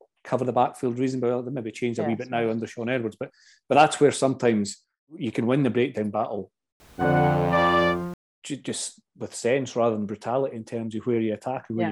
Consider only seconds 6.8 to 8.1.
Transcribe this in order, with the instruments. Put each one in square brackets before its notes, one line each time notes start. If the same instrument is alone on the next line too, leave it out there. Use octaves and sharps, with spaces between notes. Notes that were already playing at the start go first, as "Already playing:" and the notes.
[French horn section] F2 [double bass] D3 [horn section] F#5
[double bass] F3 [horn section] D5